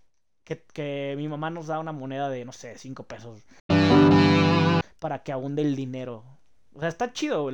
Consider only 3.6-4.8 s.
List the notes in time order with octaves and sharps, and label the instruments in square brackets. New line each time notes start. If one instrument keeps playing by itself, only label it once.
[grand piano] G2 [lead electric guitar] E3
[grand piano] D3 G3 B3
[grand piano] G2 [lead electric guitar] E3